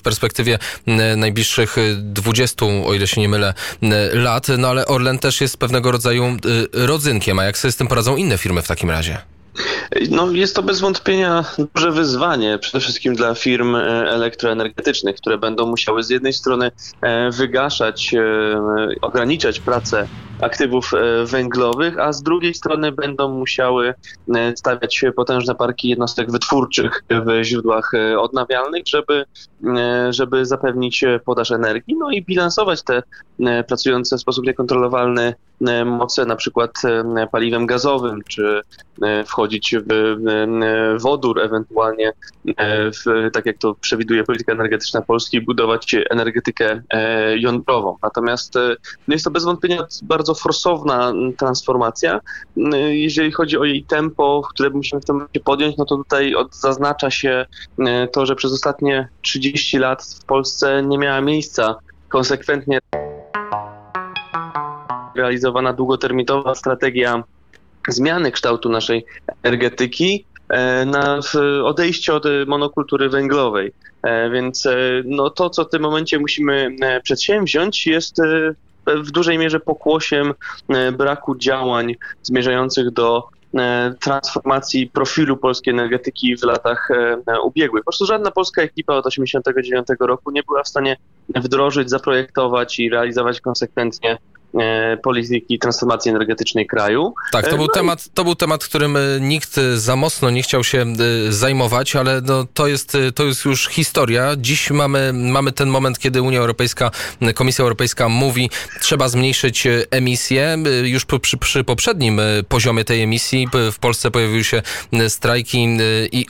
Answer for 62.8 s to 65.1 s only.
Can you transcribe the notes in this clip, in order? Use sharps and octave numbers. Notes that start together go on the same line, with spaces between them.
D2
G#3
G#2
F#3
G#5
E3
D3
B2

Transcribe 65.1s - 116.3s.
realizowana długoterminowa strategia zmiany kształtu naszej energetyki E, na odejście od monokultury węglowej. E, więc e, no, to, co w tym momencie musimy przedsięwziąć, jest w dużej mierze pokłosiem braku działań zmierzających do transformacji profilu polskiej energetyki w latach ubiegłych. Po prostu żadna polska ekipa od 1989 roku nie była w stanie wdrożyć, zaprojektować i realizować konsekwentnie polityki transformacji energetycznej kraju. Tak, to e, był, no temat, to był temat, którym e, nikt za mocno nie chciał się zajmować, ale no, to, jest, to jest już historia. Dziś mamy, mamy ten moment, kiedy Unia Europejska, Komisja Europejska mówi, trzeba zmniejszyć emisję. Już przy, przy poprzednim poziomie tej emisji w Polsce pojawiły się strajki i